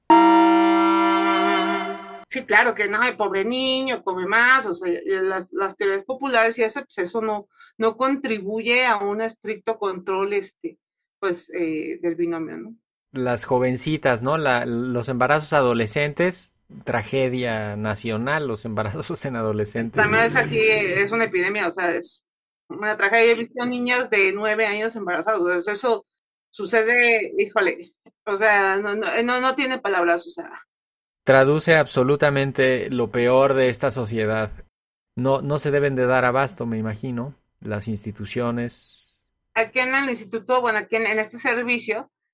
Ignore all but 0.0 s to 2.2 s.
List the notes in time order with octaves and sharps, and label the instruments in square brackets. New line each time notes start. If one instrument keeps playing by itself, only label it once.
[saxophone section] G3 F5 [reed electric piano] E4 [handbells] A#5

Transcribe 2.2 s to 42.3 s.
Sí, claro que no, el pobre niño come más, o sea, las, las teorías populares y eso, pues eso no, no contribuye a un estricto control, este, pues, eh, del binomio, ¿no? Las jovencitas, ¿no? La, los embarazos adolescentes, tragedia nacional, los embarazos en adolescentes. También es aquí, es una epidemia, o sea, es una tragedia. He visto niñas de nueve años embarazados, eso sucede, híjole, o sea, no, no, no, no tiene palabras, o sea. Traduce absolutamente lo peor de esta sociedad. No, no se deben de dar abasto, me imagino, las instituciones. Aquí en el instituto, bueno, aquí en, este servicio,